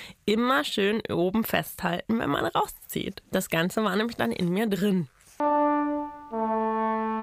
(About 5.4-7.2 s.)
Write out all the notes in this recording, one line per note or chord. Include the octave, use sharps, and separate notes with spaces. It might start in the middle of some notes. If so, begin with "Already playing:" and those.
Already playing: D4
A3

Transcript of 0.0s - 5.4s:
immer schön oben festhalten, wenn man rauszieht. Das Ganze war nämlich dann in mir drin.